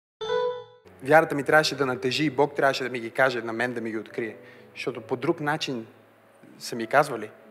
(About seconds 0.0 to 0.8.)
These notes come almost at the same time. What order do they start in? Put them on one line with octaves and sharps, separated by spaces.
A4 G#5 B4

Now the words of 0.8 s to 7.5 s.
вярата ми трябваше да натежи и Бог трябваше да ми ги каже, на мен да ми ги открие. Защото по друг начин са ми казвали,